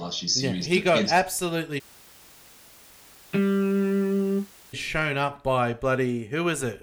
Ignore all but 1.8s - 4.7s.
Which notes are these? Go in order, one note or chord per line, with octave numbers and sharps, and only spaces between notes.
G3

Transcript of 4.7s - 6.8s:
shown up by bloody who is it?